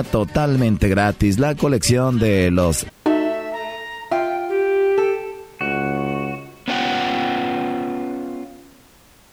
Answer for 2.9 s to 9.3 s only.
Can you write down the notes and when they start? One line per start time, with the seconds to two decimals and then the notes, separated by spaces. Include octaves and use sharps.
3.06 A3 D#4 F#4 E5
3.53 A#5
4.11 F4 E5 G5
4.49 G4
4.98 A4
5.61 C#2 F#4
6.68 B3 C#4 D4 F4 F#5 G5